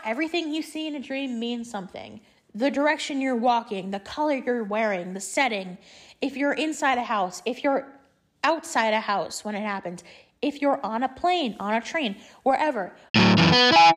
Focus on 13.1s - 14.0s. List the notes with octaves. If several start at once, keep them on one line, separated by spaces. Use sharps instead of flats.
A2 F#3
F#2 E3
B3
E4 G#5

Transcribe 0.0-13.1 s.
everything you see in a dream means something. The direction you're walking, the color you're wearing, the setting, if you're inside a house, if you're outside a house when it happens, if you're on a plane, on a train, wherever,